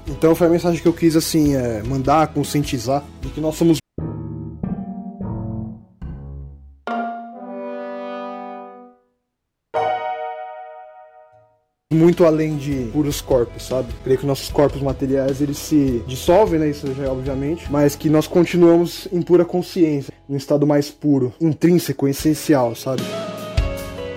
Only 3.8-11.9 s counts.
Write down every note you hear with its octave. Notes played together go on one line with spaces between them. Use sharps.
D#2 A2
F#3 G3 A#3
F1 A2 F#3
C#2
A#3 F5
G3 B3
A#4 D#5 F#5